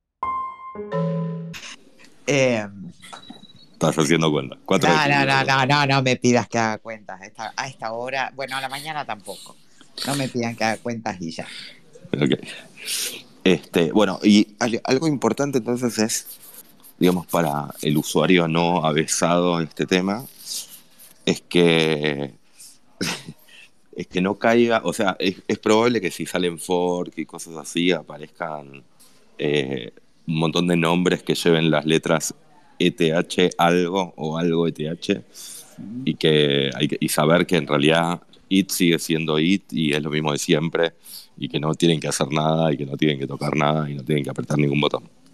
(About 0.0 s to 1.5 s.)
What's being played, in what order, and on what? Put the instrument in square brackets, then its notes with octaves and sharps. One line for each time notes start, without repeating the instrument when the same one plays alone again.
[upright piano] C6
G#3
[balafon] E3 A4 C#5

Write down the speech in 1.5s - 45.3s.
Eh, Estás haciendo cuenta. Cuatro no, no, no, no, no, no me pidas que haga cuentas a esta, a esta hora. Bueno, a la mañana tampoco. No me pidan que haga cuentas y ya. Ok. Este, bueno, y algo importante entonces es, digamos, para el usuario no avesado en este tema, es que es que no caiga, o sea, es, probable que si salen fork y cosas así aparezcan eh, un montón de nombres que lleven las letras ETH algo o algo ETH y que hay que y saber que en realidad IT sigue siendo IT y es lo mismo de siempre y que no tienen que hacer nada y que no tienen que tocar nada y no tienen que apretar ningún botón.